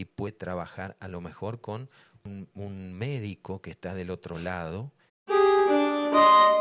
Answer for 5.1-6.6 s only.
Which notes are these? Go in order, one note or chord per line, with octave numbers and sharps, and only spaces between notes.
G4 G#4
D4
D#5 C6